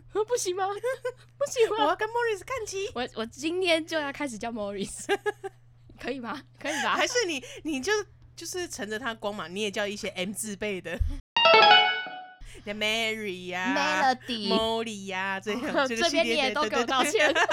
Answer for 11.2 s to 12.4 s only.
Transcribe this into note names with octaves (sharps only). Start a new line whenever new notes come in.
A#5
E5
A4
G#5
F#5